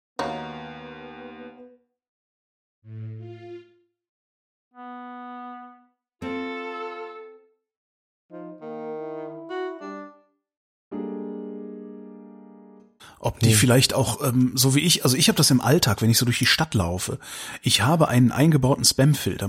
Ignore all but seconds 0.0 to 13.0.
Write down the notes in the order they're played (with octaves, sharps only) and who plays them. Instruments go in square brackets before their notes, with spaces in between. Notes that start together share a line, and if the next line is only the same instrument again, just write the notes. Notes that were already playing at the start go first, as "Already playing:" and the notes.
[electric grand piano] D#2 [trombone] B3 [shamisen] D#4 F#4 [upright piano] C#5 F5 A#5
[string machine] A2
F4
[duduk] B3
[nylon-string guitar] C4 [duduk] F4 [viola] A4
[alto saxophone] F3 [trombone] D#4
[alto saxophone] D#3 [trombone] A#3
[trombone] E4
[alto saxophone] F#4
[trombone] G3 [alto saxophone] D4
[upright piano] G3 G#3 A#3 D4 G#4 A4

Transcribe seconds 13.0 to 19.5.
ob die nee. vielleicht auch ähm, so wie ich, also ich habe das im Alltag, wenn ich so durch die Stadt laufe. Ich habe einen eingebauten Spamfilter.